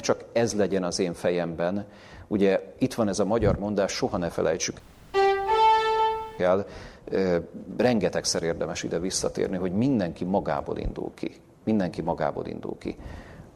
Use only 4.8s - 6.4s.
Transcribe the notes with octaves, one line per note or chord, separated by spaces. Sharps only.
G4
A4